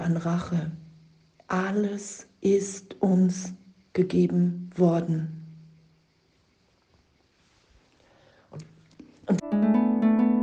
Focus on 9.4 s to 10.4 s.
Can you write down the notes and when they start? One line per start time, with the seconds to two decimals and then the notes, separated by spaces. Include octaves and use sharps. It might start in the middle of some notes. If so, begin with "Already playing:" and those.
Already playing: D4 E4
9.52 G#3
9.62 A3
9.74 B3
10.02 A3
10.19 B3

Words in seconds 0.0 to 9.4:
an Rache. Alles ist uns gegeben worden. Und,